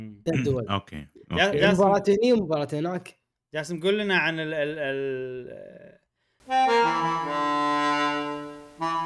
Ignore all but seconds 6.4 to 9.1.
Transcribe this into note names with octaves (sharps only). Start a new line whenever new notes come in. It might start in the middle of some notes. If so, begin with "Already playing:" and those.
C4
A#3
E3
E3
D3
E3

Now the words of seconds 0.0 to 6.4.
ثلاث دول okay okay. مباراة هني ومباراة هناك جاسم قول لنا عن ال ال ال